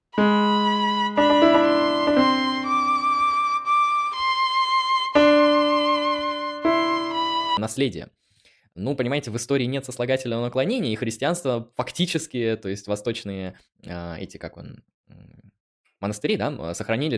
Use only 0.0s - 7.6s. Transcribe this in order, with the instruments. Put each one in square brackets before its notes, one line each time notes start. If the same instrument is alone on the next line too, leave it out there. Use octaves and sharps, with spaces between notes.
[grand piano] G#3 [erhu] B5
[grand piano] D4 [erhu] B5
[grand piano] D4
E4
D4
[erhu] C6
[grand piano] D4
[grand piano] C4 [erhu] C6
[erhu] D6
D6
C6
[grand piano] D4 [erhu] C6
[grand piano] E4 [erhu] C6
[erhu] B5